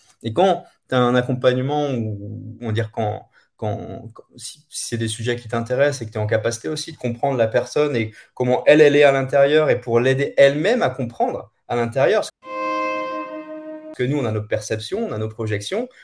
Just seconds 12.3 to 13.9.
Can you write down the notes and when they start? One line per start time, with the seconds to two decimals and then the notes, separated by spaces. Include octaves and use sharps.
12.47 D#4 C5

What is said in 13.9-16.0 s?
que nous, on a notre perception, on a nos projections,